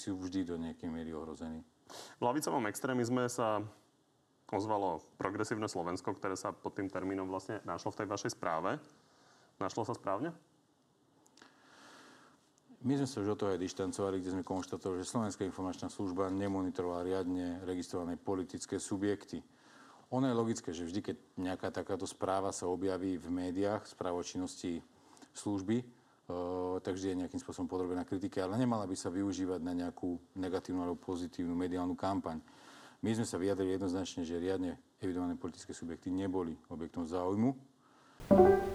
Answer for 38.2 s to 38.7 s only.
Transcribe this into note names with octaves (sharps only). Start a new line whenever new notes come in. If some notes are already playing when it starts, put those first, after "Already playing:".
G3
F#4
G4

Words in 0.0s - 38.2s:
sú vždy do nejakej miery ohrození. V lavicovom extrémizme sa ozvalo Progresívne Slovensko, ktoré sa pod tým termínom vlastne našlo v tej vašej správe. Našlo sa správne? My sme sa už od toho aj dištancovali, kde sme konštatovali, že Slovenská informačná služba nemonitorovala riadne registrované politické subjekty. Ono je logické, že vždy, keď nejaká takáto správa sa objaví v médiách, správa činnosti služby, uh, tak vždy je nejakým spôsobom podrobená kritike, ale nemala by sa využívať na nejakú negatívnu alebo pozitívnu mediálnu kampaň. My sme sa vyjadrili jednoznačne, že riadne evidované politické subjekty neboli objektom záujmu